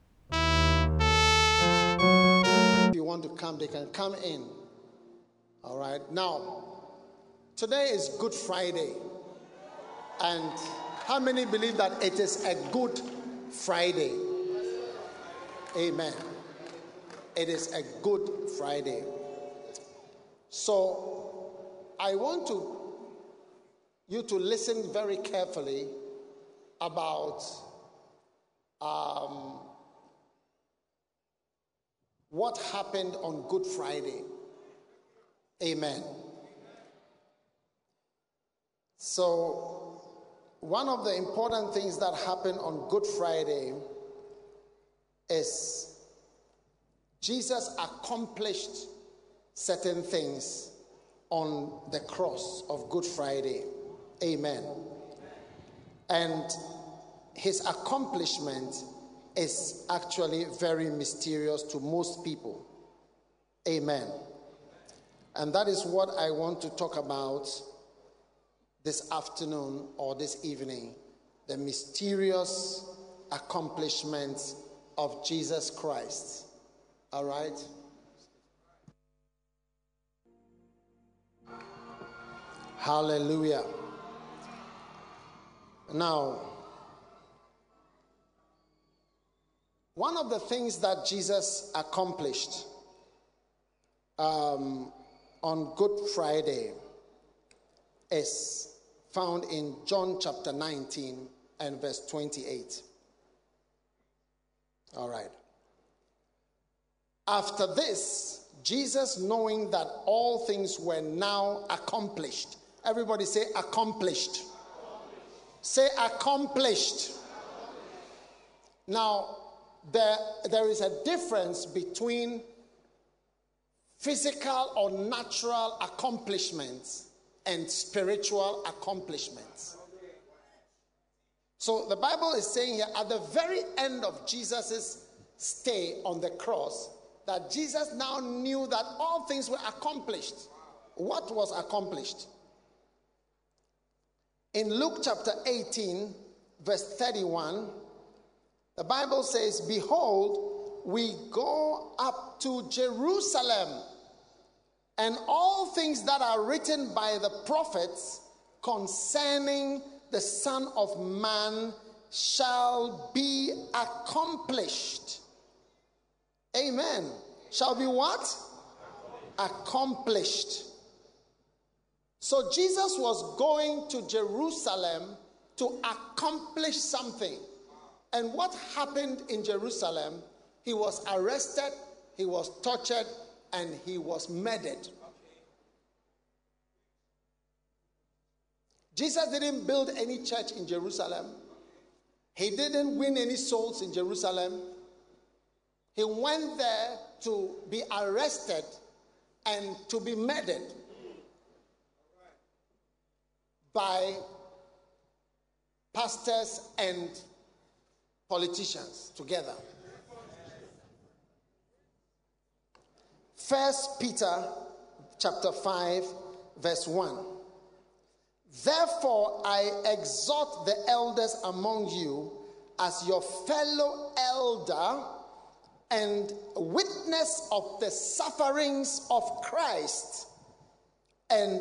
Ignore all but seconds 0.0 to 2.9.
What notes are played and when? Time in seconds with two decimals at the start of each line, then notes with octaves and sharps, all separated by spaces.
0.33 D#2 E4
1.01 A4
1.60 F3
1.99 F#3 C#6
2.43 F#3 A3 A#4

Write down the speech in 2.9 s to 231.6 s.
you want to come, they can come in. All right? Now, today is Good Friday. And how many believe that it is a good Friday? Amen. It is a good Friday. So I want to you to listen very carefully about um, what happened on Good Friday. Amen. So, one of the important things that happened on Good Friday is Jesus accomplished certain things on the cross of Good Friday. Amen. And his accomplishment is actually very mysterious to most people. Amen. And that is what I want to talk about this afternoon or this evening the mysterious accomplishments of Jesus Christ. All right? Hallelujah. Now, one of the things that Jesus accomplished um, on Good Friday is found in John chapter 19 and verse 28. All right. After this, Jesus, knowing that all things were now accomplished, everybody say accomplished. Say accomplished. Now, there, there is a difference between physical or natural accomplishments and spiritual accomplishments. So the Bible is saying here at the very end of Jesus' stay on the cross that Jesus now knew that all things were accomplished. What was accomplished? In Luke chapter 18, verse 31, the Bible says, Behold, we go up to Jerusalem and all things that are written by the prophets concerning the Son of Man shall be accomplished. Amen. Shall be what? Accomplished. So Jesus was going to Jerusalem to accomplish something. And what happened in Jerusalem? He was arrested, he was tortured, and he was murdered. Jesus didn't build any church in Jerusalem. He didn't win any souls in Jerusalem. He went there to be arrested and to be murdered by pastors and politicians together. First Peter chapter 5 verse 1. Therefore I exhort the elders among you as your fellow elder and witness of the sufferings of Christ and